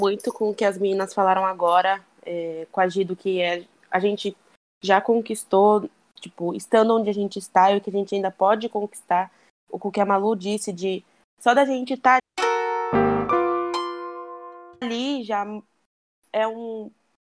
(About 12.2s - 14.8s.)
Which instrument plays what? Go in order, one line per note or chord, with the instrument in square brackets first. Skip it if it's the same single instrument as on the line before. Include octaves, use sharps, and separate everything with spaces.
[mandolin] F#4 A4 A#4
[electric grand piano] G#1 A#3 G4
F4 B4 D6
[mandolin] C6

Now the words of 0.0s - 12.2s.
muito com o que as meninas falaram agora, é, com a Gido, que é, a gente já conquistou, tipo, estando onde a gente está e o que a gente ainda pode conquistar. O que a Malu disse de só da gente estar